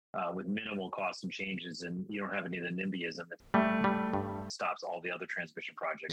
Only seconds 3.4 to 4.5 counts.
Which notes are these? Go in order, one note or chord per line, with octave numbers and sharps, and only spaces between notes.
G3 A3
G3
G2